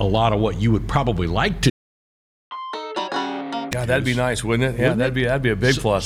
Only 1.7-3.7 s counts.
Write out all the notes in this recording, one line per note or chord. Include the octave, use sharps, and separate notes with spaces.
C6
D#4 A4
F#3 G3 D#4 C#5
D#3 G3 C#4 F#4 G#4
A#3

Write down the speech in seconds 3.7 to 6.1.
Yeah, that'd be nice, wouldn't it? Yeah, wouldn't that'd it? be that'd be a big so, plus.